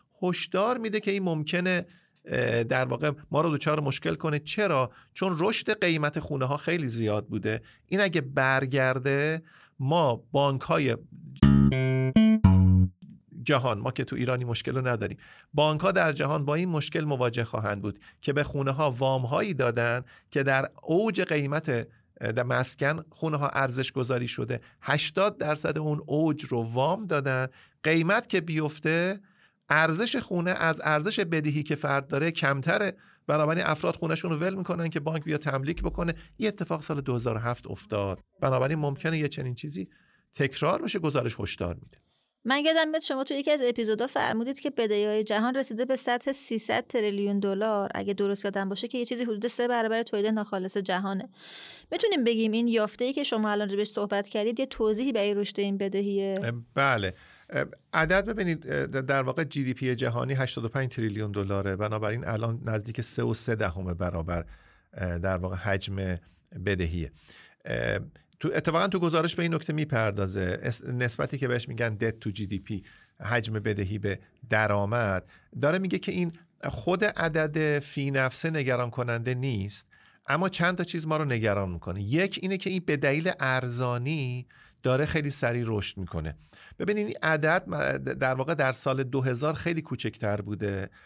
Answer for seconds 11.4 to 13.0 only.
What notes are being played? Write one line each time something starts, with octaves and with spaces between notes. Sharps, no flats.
C#2
C3
A3
F#2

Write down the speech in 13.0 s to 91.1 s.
جهان ما که تو ایرانی مشکل رو نداریم. بانک ها در جهان با این مشکل مواجه خواهند بود که به خونه ها وام هایی دادن که در اوج قیمت در مسکن خونه ها ارزش گذاری شده. 80 درصد اون اوج رو وام دادن. قیمت که بیفته ارزش خونه از ارزش بدهی که فرد داره کمتره. بنابراین افراد خونهشون رو ول می‌کنن که بانک بیا تملیک بکنه. این اتفاق سال 2007 افتاد. بنابراین ممکنه یه چنین چیزی تکرار بشه گزارش هشدار میده. من یادم میاد شما تو یکی از اپیزودا فرمودید که بدهی های جهان رسیده به سطح 300 تریلیون دلار. اگه درست یادم باشه که یه چیزی حدود سه برابر تولید ناخالص جهانه. می‌تونیم بگیم این یافته ای که شما الان بهش صحبت کردید یه توضیحی برای رشد این بدهیه بله. عدد ببینید در واقع GDP جهانی 85 تریلیون دلاره. بنابراین الان نزدیک 3 و 3 دهم برابر در واقع حجم بدهیه. تو اتفاقا تو گزارش به این نکته می‌پردازه. نسبتی که بهش میگن debt to GDP حجم بدهی به درآمد داره میگه که این خود عدد فی نفسه نگران کننده نیست اما چند تا چیز ما رو نگران می‌کنه. یک اینه که این به دلیل ارزانی داره خیلی سریع رشد می‌کنه. ببینید این عدد در واقع در سال 2000 خیلی کوچکتر بوده.